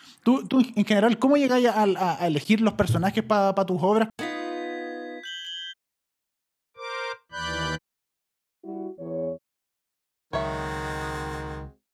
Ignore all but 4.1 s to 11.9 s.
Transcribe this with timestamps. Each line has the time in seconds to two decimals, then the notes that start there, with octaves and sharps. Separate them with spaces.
4.19 B3 D#4 F4 G#6 B6
5.24 G6 F#7 G7
5.45 F#7 G7
6.77 A#4 C5 D6
7.32 D#2 E3 D5 B5 F#6 G6
8.64 G3 E4 F#4
8.99 E2 C#5
10.33 C#2 D#3 F#3 G#3 C4 F#4 C#5 E5